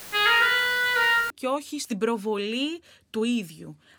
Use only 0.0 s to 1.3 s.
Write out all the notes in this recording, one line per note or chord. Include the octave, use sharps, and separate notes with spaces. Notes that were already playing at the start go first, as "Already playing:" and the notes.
G#4
A#4
B4
A#4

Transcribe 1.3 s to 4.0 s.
και όχι στην προβολή του ίδιου.